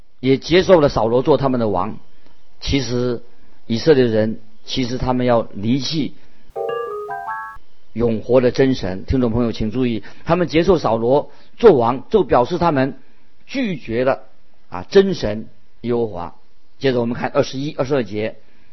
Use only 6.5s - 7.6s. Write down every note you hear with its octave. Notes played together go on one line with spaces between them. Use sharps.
G4 A4 A#4 C#5 E5 G5
A#4 B4 D6 G#6 F7
G#4 D#6
F5 G5 B5 G6
A5 C#6 E6 G6 G#6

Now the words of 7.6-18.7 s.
永活的真神。听众朋友请注意，他们接受扫罗做王，就表示他们拒绝了啊真神耶和华。接着我们看二十一、二十二节，